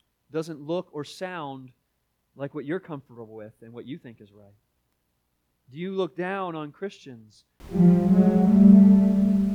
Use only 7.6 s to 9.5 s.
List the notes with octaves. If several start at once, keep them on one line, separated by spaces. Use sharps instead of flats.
F3 G3
F#3 G#3
G3 A3